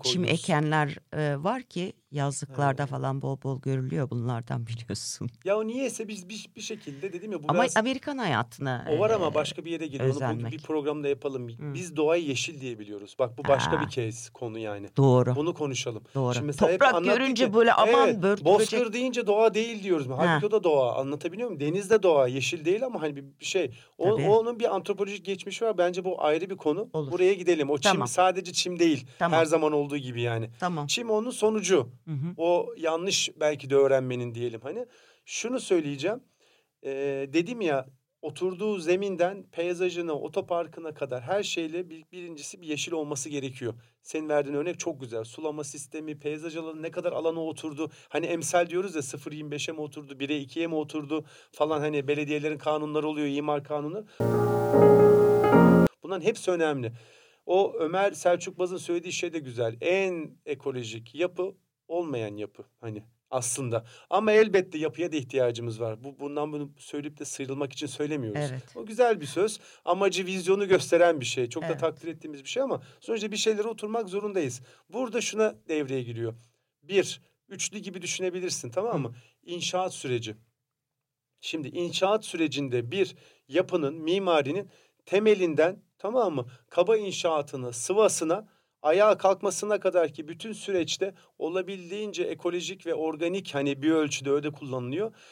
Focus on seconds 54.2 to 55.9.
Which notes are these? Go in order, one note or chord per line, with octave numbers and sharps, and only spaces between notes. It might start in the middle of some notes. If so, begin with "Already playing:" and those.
Already playing: A#1 A#2 G#3 C#4 A#4
G#4
A#1 A#2 G#3 C#4 A#4
G#4
G#4
G#4
F2 C#3 F3 A#3 C#4 A#4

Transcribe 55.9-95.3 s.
Bunların hepsi önemli. O Ömer Selçuk Baz'ın söylediği şey de güzel. En ekolojik yapı olmayan yapı hani aslında. Ama elbette yapıya da ihtiyacımız var. Bu bundan bunu söyleyip de sıyrılmak için söylemiyoruz. Evet. O güzel bir söz. Amacı, vizyonu gösteren bir şey. Çok da Evet. takdir ettiğimiz bir şey ama sonuçta bir şeylere oturmak zorundayız. Burada şuna devreye giriyor. Bir, üçlü gibi düşünebilirsin tamam mı? İnşaat süreci. Şimdi inşaat sürecinde bir yapının, mimarinin temelinden tamam mı? Kaba inşaatını, sıvasına, ayağa kalkmasına kadar ki bütün süreçte olabildiğince ekolojik ve organik hani bir ölçüde öyle kullanılıyor.